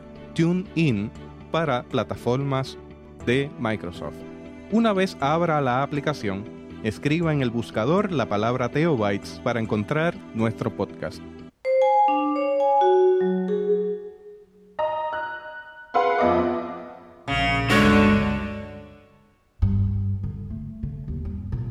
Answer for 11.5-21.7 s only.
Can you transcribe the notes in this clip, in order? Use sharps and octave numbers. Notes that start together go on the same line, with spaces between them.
C5
G#5
D4
C#5
G#5
F#4
F#3
G#4
D#5 A#5
F#6
G#4 B4 F5 F#5 C6
F2 B3 D#5 E5 D6
A#1 C#3
G1 C#2 D3 G#3 F#4 C#5
G2
D3
A3
D3
D#2
G2
A#2